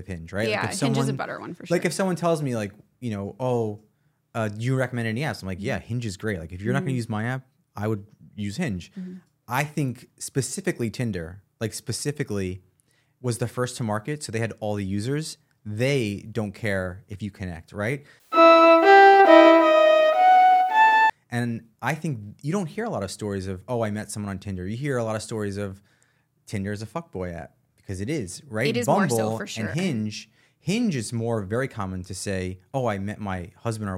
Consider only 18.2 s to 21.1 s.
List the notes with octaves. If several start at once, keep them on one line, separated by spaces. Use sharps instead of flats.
E4 E6
G4
E4 D#5
D#5
F#5
A5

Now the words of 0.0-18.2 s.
of Hinge, right? Mm-hmm. Yeah, like if Hinge is a better one for sure. Like if someone tells me, like, you know, oh, uh, do you recommend any apps? I'm like, yeah, Hinge is great. Like, if you're not Mm-hmm. going to use my app, I would use Hinge. I think specifically Tinder, like specifically, was the first to market, so they had all the users. They don't care if you connect, right?